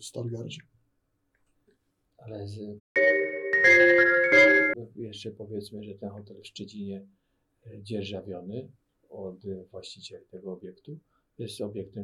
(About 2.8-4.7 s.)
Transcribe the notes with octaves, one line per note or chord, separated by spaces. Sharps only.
D#4 G4 A#4 C#5 A#6 C#7
A#6
F4 C5 G#6 C7
A#6
F6 G#6
C#7
D#4 G4 C#5 G#6 C7